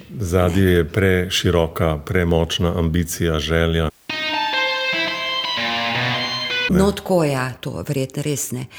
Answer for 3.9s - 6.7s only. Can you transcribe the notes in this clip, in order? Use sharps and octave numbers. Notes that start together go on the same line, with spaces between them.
D#4
A5
C5
E4
C6
B5
A#2
B2
C6
B4